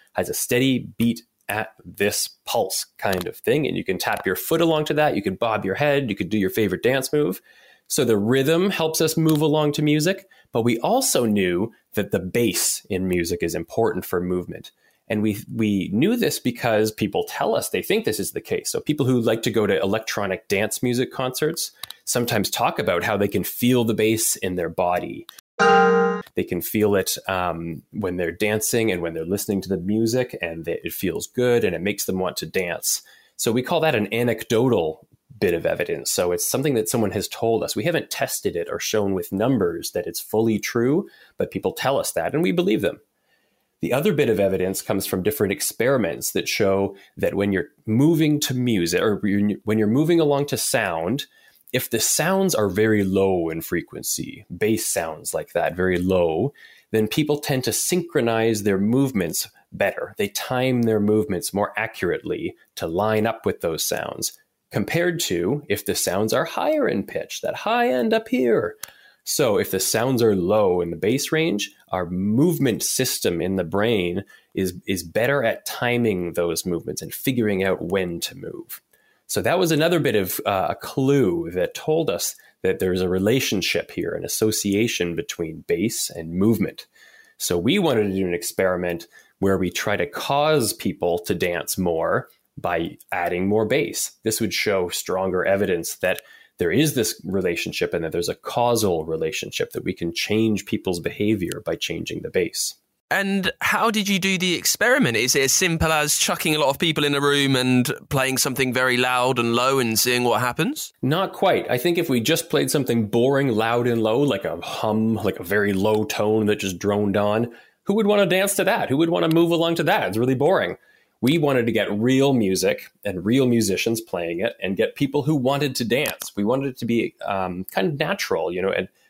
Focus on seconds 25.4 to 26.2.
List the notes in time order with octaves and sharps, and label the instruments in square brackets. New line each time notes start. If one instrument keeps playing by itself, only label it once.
[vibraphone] F#3 [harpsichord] G#3 [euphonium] A#4 [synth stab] G5 F6